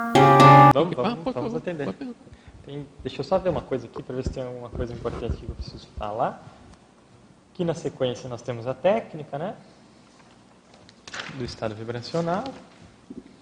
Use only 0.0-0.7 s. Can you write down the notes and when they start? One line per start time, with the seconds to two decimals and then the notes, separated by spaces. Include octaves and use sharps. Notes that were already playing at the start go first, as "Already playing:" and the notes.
Already playing: A#3
0.15 C#3 G4
0.40 C#3 D4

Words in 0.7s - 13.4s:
Vamos, vamos, ah, vamos atender. Tem, deixa eu só ver uma coisa aqui para ver se tem alguma coisa importante que eu preciso falar. Aqui na sequência nós temos a técnica, né? Do estado vibracional.